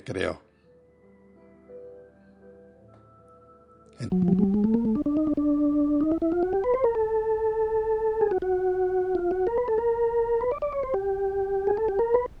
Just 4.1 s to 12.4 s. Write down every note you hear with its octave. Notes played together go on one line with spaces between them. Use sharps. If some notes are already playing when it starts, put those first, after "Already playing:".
F#3
F3
G3
F#3
G#3
G3
G#3
A3
A#3
A3
D4
D4
D#4
D4
D4
D#4
E4
E4
F4
F#4
G4
B4
C5
A#4
A4
G#4
F#4
F#4
F4
F#4
A#4
B4
A4
A#4
B4
D5
D5
C#5
C5
G4
G#4
A4
G4
A#4
B4